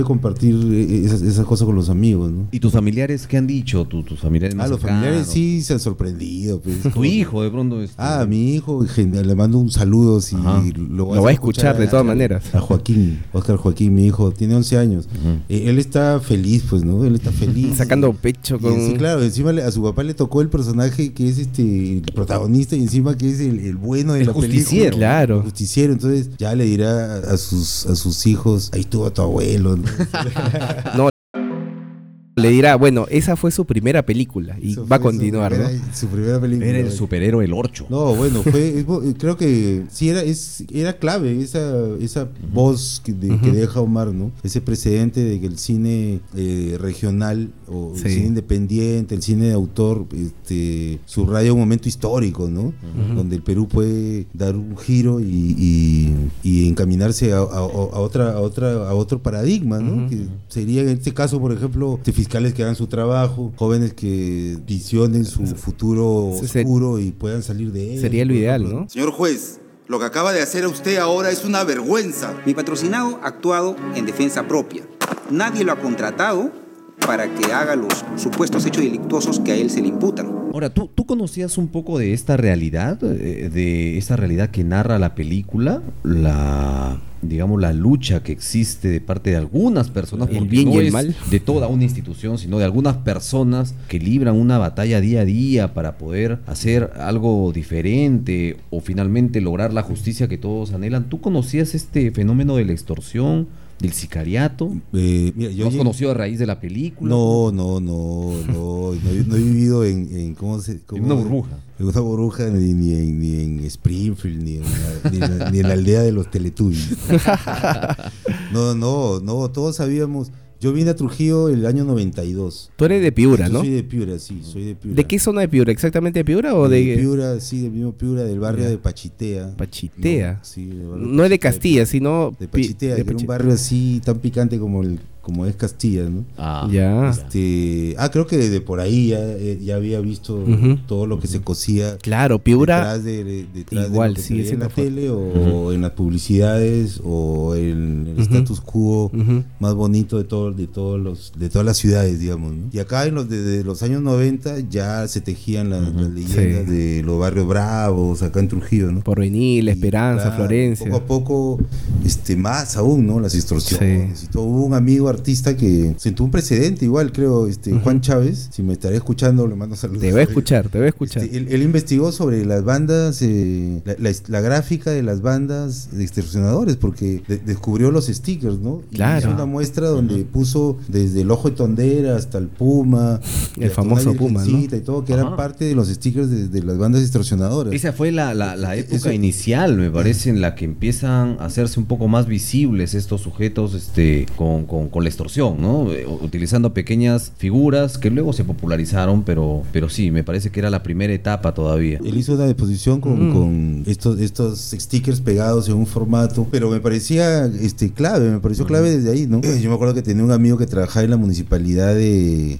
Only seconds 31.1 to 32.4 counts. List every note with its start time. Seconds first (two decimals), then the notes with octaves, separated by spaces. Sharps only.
31.34 G#3 B3 G4 C5
31.51 E3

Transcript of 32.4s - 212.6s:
le dirá, bueno, esa fue su primera película y Eso va a fue su continuar, ¿no? Su primera película. Era el superhéroe el Orcho. No, bueno, fue, bo- creo que sí era, es, era clave esa, esa voz que, de- que Ujú. deja Omar, ¿no? Ese precedente de que el cine eh, regional o Sí. el cine independiente, el cine de autor, este, subraya un momento histórico, ¿no? Donde el Perú puede dar un giro y, y- y encaminarse a, a- a otra, a otra, a otro paradigma, ¿no? Que sería en este caso, por ejemplo, de fiscales que hagan su trabajo, jóvenes que visionen su futuro oscuro y puedan salir de él. Sería lo ideal, Señor juez, lo que acaba de hacer usted ahora es una vergüenza. Mi patrocinado ha actuado en defensa propia. Nadie lo ha contratado para que haga los supuestos hechos delictuosos que a él se le imputan. Ahora, ¿tú, ¿tú conocías un poco de esta realidad? eh, De esta realidad que narra la película? La, digamos, la lucha que existe de parte de algunas personas. El bien y el mal. De toda una institución, sino de algunas personas que libran una batalla día a día para poder hacer algo diferente o finalmente lograr la justicia que todos anhelan. ¿Tú conocías este fenómeno de la extorsión del sicariato? Eh, mira, yo ¿Lo has llegué- conocido a raíz de la película? No, no, no, no, no, he- no he vivido en, en ¿cómo se? cómo- En una burbuja. En una burbuja ni, ni en, ni en Springfield, ni en, la, ni en la- ni en la aldea de los Teletubbies. No, no, no, todos sabíamos. Yo vine a Trujillo el año 92. Tú eres de Piura, Yo ¿no? soy de Piura, sí, soy de Piura. ¿De qué zona de Piura? ¿Exactamente de Piura o de de Piura, sí, del mismo Piura, del barrio de Pachitea. Pachitea? No, sí, No es de. Castilla, sino... De Pachitea, de era un barrio así tan picante como el como es Castilla, ¿no? Ah, Ya. Este, ah, creo que desde por ahí ya, eh, ya había visto todo lo que se cosía Claro, Piura... detrás de, de- detrás de igual, lo que se sigue veía en la tele o en las publicidades o en el status quo más bonito de todos de todos los de todas las ciudades digamos ¿no? y acá en los desde los años 90 ya se tejían las, las leyendas Sí. de los barrios bravos acá en Trujillo no Porvenir, La Y, Esperanza, claro, Florencia. Poco a poco, este, más aún, ¿no? Las extorsiones y todo. Hubo un amigo artista que sentó un precedente, igual creo, este, Juan Chávez, si me estaré escuchando, le mando saludos. Te voy a escuchar, te voy a escuchar. Este, él, él investigó sobre las bandas, eh, la, la- la gráfica de las bandas de extorsionadores, porque de- descubrió los stickers, ¿no? Y Claro. hizo una muestra donde puso desde el ojo de tondera hasta el puma, El famoso puma, ¿no? y todo, que eran parte de los stickers de, de las bandas extorsionadoras. Esa fue la, la- la época Eso- inicial, me parece, en la que empiezan a hacerse un poco más visibles estos sujetos este, con, con- con la extorsión, ¿no? Eh, Utilizando pequeñas figuras que luego se popularizaron, pero, pero sí, me parece que era la primera etapa todavía. Él hizo una exposición con, Mm. con estos, estos stickers pegados en un formato, pero me parecía este, clave, me pareció clave desde ahí, ¿no? Yo me acuerdo que tenía un amigo que trabajaba en la municipalidad de